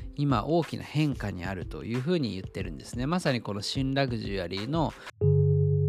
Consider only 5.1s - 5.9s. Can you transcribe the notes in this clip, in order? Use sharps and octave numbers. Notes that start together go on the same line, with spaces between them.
G2 D3 G#4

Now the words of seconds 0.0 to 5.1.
今大きな変化にあるというふうに言ってるんですね。まさにこの新ラグジュアリーの